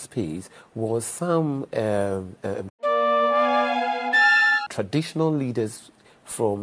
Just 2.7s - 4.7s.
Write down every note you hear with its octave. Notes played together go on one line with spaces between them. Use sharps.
A#3 D5
B3 F5 G#5
G#5 E6 F6 A6